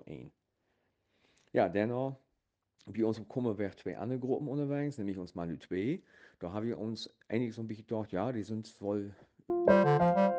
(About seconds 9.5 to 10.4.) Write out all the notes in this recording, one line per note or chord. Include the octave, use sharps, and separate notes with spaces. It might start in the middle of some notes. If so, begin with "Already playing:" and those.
Already playing: F4
G3 C5
D3
F3 F5
G3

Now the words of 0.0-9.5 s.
1. Ja, dennoch bei uns kommen wir zwei andere Gruppen unterwegs, nämlich uns Manu 2. Da haben wir uns so ein bisschen gedacht, ja, die sind wohl